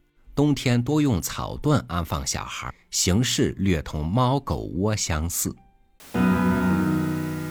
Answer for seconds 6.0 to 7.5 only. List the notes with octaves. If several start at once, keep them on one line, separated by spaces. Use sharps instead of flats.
F#2 B3 B4
F#2
F#2
D#3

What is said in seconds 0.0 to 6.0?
冬天多用草墩安放小孩，形式略同猫狗窝相似。